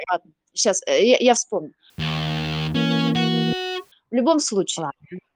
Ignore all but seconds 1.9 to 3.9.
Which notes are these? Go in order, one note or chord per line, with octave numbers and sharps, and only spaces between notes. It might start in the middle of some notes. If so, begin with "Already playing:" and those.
D#2
E3 A#3 C#4
F#4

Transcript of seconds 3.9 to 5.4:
В любом случае, Ладно.